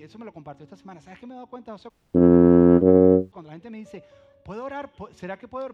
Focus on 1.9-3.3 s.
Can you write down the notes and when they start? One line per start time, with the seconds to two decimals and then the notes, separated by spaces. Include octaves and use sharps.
2.15 F2
2.81 F#2